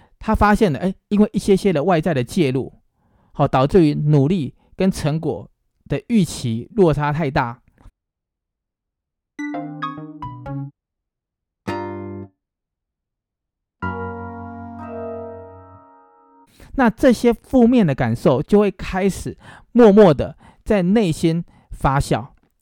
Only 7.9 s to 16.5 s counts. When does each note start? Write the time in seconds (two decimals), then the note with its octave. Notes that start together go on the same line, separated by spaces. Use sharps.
9.39 D4 B6
9.54 D#3 C4 F5
9.82 C#6 D#6 G#6
9.97 D#3
10.22 B2 E3 B5
10.46 C#3 C#4
11.68 G2 F4 A#5
13.82 F#2 A#3 C#4 A#4 B5 F6
14.79 D#4 A#4 E5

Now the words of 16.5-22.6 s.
那这些负面的感受就会开始默默的在内心发酵，